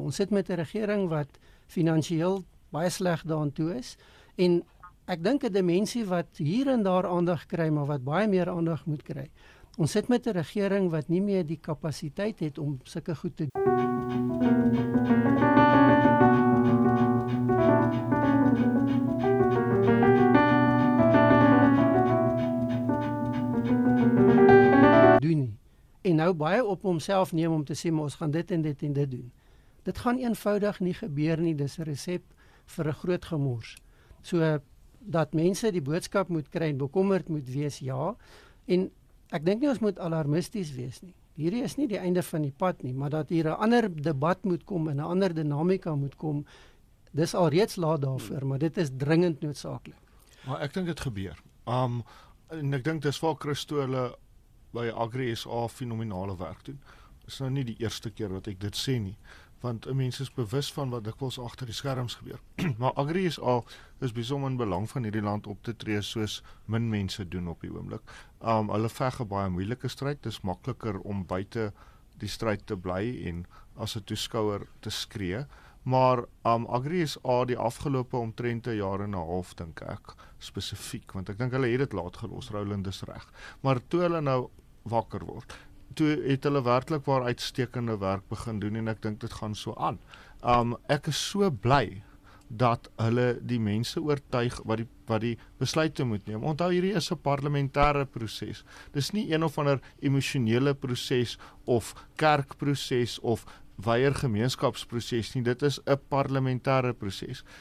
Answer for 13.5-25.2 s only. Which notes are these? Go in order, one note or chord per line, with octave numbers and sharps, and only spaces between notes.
G4
B2 F#4
B2
B2
B2
B2 E4
B3
B2 A#3
A#2 A#3
A#2 A#3
A#2 B3
A#2 A#3
B2 C#4
C#4
B2 D4
B2 D4
B2 C#4
A#2 D4
A#2 D4
B2 F#4
B2
A#2
A#2
B2 F#4
B2
B2
B2
A#2 F#4
E4
A#2
D4
B2 E4
B2
A#2 D4
C#4
A#2
C#4
A#2 B3
A#3
A#2 B3
B2 C#4
B2
B2 E4
B2 G4
A#2 F#4
A#2 A#3
A#2 G3
A#2 A#3
B2 G4
B2 F#4
B2 D4
B2
B2
B2
A#2 E4
A#2 D4
B2 D4
C#4
B2
B3
A#2 C#4
A#2 E4
B2 F#4
B2 E4
B2
B2
A#2
A#2
A#2 D4
A#2
B2
B2
A#2 A#3
A#2 B3
B2 B3
B2 A#3
B2 G3
A#3
B2 G4
A#2 G4
A#2
C#4
A#2 D4
A#2 E4
F#4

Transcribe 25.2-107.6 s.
doen nie. En nou baie op homself neem om te sê ons gaan dit en dit en dit doen. Dit gaan eenvoudig nie gebeur nie. Dis 'n resep vir 'n groot gemors. So dat mense die boodskap moet kry en bekommerd moet wees, ja. En ek dink nie ons moet alarmisties wees nie hierdie is nie die einde van die pad nie, maar dat hier 'n ander debat moet kom en 'n ander dinamika moet kom. Dis alreeds laat daarvoor, maar dit is dringend noodsaaklik. Maar ek dink dit gebeur. Um en ek dink dis vir Christoele by Agri SA fenominale werk doen. Dis nou nie die eerste keer wat ek dit sê nie want 'n mens is bewus van wat dikwels agter die skerms gebeur. maar Agri is al is besonder in belang van hierdie land op te tree soos min mense doen op die oomblik. Um hulle veg 'n baie moeilike stryd. Dit is makliker om buite die stryd te bly en as 'n toeskouer te skree. Maar um Agri is al die afgelope omtrent 'n jaar en 'n half dink ek spesifiek want ek dink hulle het dit laat gelos Roland is reg. Maar toe hulle nou wakker word toe het hulle werklik waar uitstekende werk begin doen en ek dink dit gaan so aan. Um ek is so bly dat hulle die mense oortuig wat die wat die besluite moet neem. Onthou hierdie is 'n parlementêre proses. Dis nie een of ander emosionele proses of kerkproses of weier gemeenskapsproses nie. Dit is 'n parlementêre proses.